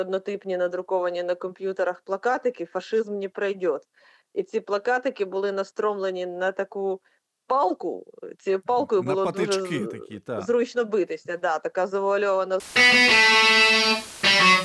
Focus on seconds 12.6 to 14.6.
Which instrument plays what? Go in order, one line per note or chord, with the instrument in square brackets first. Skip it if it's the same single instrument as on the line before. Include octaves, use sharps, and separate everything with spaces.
[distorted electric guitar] B3
B3
A3
G3
F#3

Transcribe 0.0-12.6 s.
однотипні надруковані на комп'ютерах плакатики Фашизм не пройде. І ці плакатики були настромлені на таку палку. Цією палкою На було дуже такі, так. зручно битися. Да, така завуальована